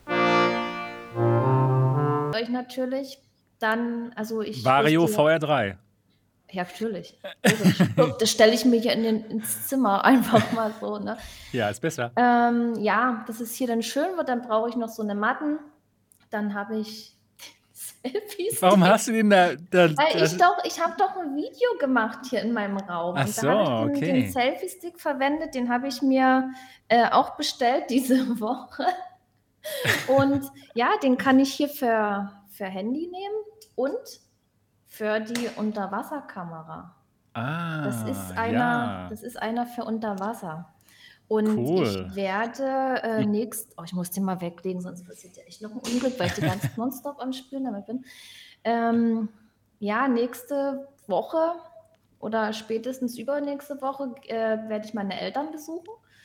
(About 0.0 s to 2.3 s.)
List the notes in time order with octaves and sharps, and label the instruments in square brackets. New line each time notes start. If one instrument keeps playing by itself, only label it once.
[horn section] A#2 F3 A#3 D4
[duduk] A#2 [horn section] G3 D4 F4 C5
[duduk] C3
C3
D3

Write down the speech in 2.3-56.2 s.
euch natürlich. Dann, also ich. Vario VR3. Ja, natürlich. Also, das stelle ich mir hier in den, ins Zimmer einfach mal so. Ne? Ja, ist besser. Ähm, ja, dass es hier dann schön wird. Dann brauche ich noch so eine Matten. Dann habe ich Selfies. Warum hast du den da? da Weil ich doch, ich habe doch ein Video gemacht hier in meinem Raum. Ach so, da habe ich den, okay. den Selfie-Stick verwendet, den habe ich mir äh, auch bestellt diese Woche. Und ja, den kann ich hier für, für Handy nehmen und für die Unterwasserkamera. Ah, das ist einer, ja. das ist einer für Unterwasser. Und cool. ich werde äh, nächst, oh, ich muss den mal weglegen, sonst passiert ja echt noch ein Unglück, weil ich die ganze nonstop am Spielen damit bin. Ähm, ja, nächste Woche oder spätestens übernächste Woche äh, werde ich meine Eltern besuchen.